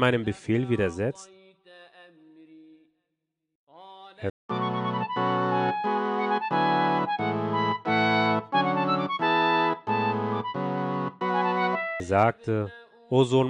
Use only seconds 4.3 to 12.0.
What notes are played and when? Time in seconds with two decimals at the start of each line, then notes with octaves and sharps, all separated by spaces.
4.49 B2 F#3 A3 D6
4.60 C#6
4.72 C#6
4.83 C#6
4.92 B5
4.99 A5
5.08 B5
5.16 B2 F#3 C#4 F#4 A4
5.50 G#5
5.84 G#3 B3 F#4
6.17 F#5
6.29 G#5
6.40 A5
6.50 D3 F#3 B3 E4 B4 G#5
7.06 G#5
7.17 A2 E3 G#3 F#5
7.52 B5
7.85 A2 E3 A3 E4 B4 F#5
8.52 D3 F#3 C#4 G#5
8.64 F#5
8.75 A5
8.86 E6
8.97 D6
9.08 C#6
9.19 E3 B3 E4 G#4 B4 A5
9.87 A2 G#3 B3 A5
10.32 D6
10.43 B5
10.54 C#3 F#3 B3
11.21 F#3 B3 F#4 B4 F#5
11.33 G#5
11.43 A5
11.54 F#5
11.72 E5